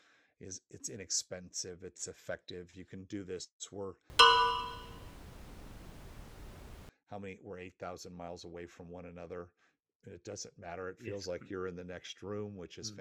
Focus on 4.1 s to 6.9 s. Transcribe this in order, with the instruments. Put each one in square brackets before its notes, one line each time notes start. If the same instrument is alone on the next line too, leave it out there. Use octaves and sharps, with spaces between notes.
[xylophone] A#4 B5 C6 D6 F#6 G7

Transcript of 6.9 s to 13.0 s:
how many? We're eight thousand miles away from one another. And it doesn't matter. It feels yes. like you're in the next room, which is mm-hmm.